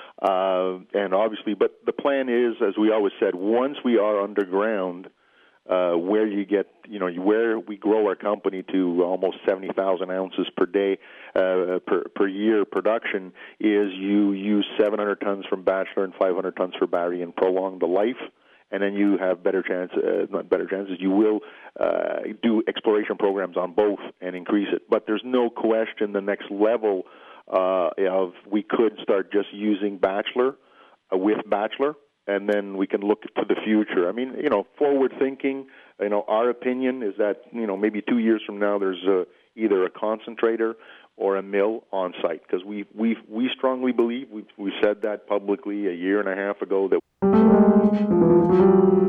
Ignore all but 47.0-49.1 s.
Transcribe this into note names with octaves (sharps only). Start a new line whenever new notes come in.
G3
A3
A#3
G3
G#3
F3
E3
F3
F3
F#3
G3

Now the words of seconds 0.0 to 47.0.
uh, and obviously but the plan is as we always said once we are underground uh, where you get, you know, where we grow our company to almost 70,000 ounces per day, uh, per, per year production is you use 700 tons from Bachelor and 500 tons for Barry and prolong the life. And then you have better chance, uh, not better chances. You will uh, do exploration programs on both and increase it. But there's no question the next level uh, of we could start just using Bachelor uh, with Bachelor and then we can look to the future. I mean, you know, forward thinking. You know, our opinion is that you know maybe two years from now there's uh, either a concentrator or a mill on site because we we we strongly believe we we said that publicly a year and a half ago that